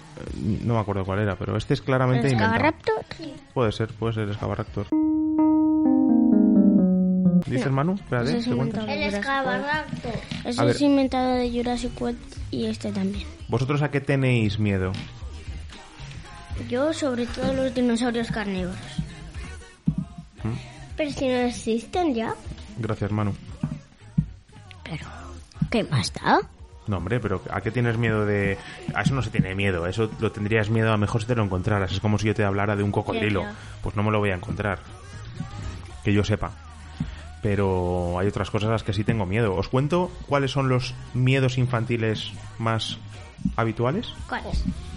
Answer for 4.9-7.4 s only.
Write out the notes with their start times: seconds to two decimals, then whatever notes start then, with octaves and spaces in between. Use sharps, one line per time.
4.92 D#4
5.39 D#4
5.85 C4
6.09 A#3
6.32 G#3
6.56 G3
6.78 F#3
7.25 F3